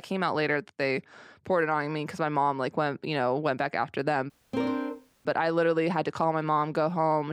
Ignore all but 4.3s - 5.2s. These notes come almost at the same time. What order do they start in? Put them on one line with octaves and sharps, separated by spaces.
C4 A#4 D5 D4 C5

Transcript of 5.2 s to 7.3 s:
But I literally had to call my mom, go home.